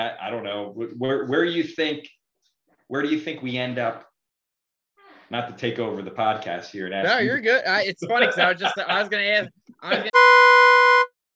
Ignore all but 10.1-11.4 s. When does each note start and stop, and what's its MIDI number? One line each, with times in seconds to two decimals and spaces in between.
10.14 11.01 71
10.14 11.01 84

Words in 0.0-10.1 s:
i, I don't know where where do you think where do you think we end up not to take over the podcast here and no, you're good. I, it's funny because I was just I was gonna ask I was gonna